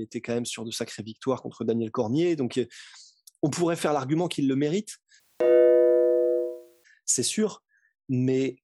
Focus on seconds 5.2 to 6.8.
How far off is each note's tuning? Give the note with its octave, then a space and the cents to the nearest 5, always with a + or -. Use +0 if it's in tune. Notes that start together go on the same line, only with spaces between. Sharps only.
F4 +0 B4 -5 D#5 +0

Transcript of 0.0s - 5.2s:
était quand même sur de sacrées victoires contre Daniel Cormier. Donc, on pourrait faire l'argument qu'il le mérite,